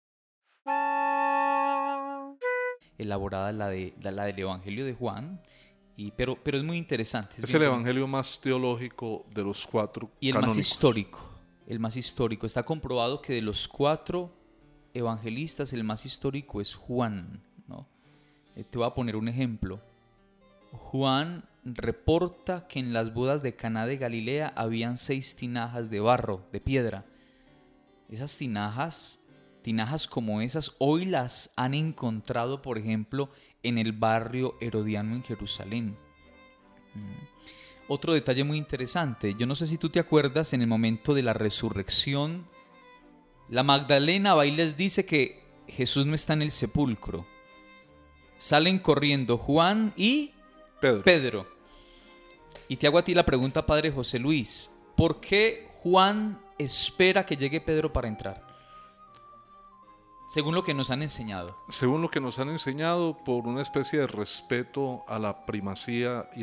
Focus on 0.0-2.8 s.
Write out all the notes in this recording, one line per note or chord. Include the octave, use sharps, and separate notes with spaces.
C#4 A5
B4